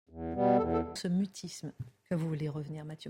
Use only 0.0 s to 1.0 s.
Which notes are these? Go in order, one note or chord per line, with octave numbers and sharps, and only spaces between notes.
E2
B2 G3 B3
E2 A4
A4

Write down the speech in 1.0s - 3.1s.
ce mutisme vous voulez revenir, Mathieu